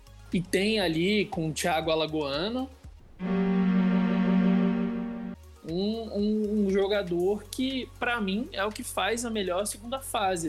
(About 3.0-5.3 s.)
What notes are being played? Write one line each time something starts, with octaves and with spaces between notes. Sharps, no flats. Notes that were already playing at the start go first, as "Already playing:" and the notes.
F#3 G3 A#3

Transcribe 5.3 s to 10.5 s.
um, um, um jogador que, para mim, é o que faz a melhor segunda fase